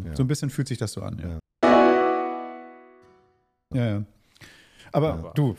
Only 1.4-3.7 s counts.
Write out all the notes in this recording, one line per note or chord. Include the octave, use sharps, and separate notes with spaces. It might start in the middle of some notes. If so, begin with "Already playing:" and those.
B3 E4 F#4 D5 D#5 G#5